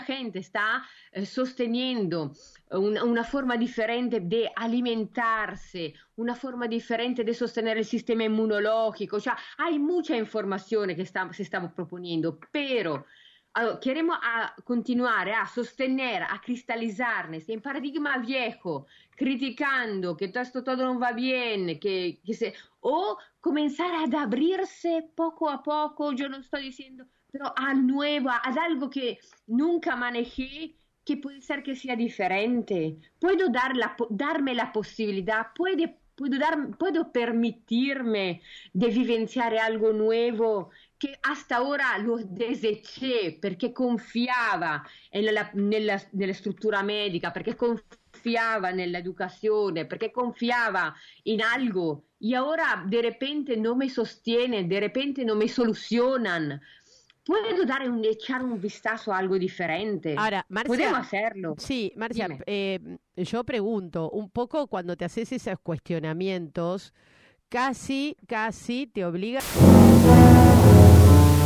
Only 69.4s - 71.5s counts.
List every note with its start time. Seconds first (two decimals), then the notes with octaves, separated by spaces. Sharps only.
69.55 F#1 C#2 C3
70.03 F#1 E2 A2 B3
70.58 F2 G#2 B2
71.08 D3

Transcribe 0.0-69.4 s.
gente está eh, sosteniendo una, una, forma diferente de alimentarse, una forma diferente de sostener el sistema inmunológico. O sea, hay mucha información que está, se estamos proponiendo, allora, queremos a continuare a sostener, a cristalizarnos en paradigma viejo, criticando que todo esto todo no va bien, que, que se, o comenzar a abrirse poco a poco, yo no estoy diciendo, pero a nueva, a algo que nunca manejé, que puede ser que sea diferente. Puedo dar la, darme la posibilidad, puede, puedo, dar, puedo permitirme de vivenciar algo nuevo che hasta ora lo deseché perché confiava nella, nella, nella struttura medica, perché confiava nell'educazione, perché confiava in algo y ahora de repente no me sostienen, de repente no me solucionan. Puedo dar un, echar un vistazo a algo diferente. Ahora, Marcia, Podemos hacerlo. Sí, Marcia, eh, yo pregunto, un poco cuando te haces esos cuestionamientos, casi, casi te obliga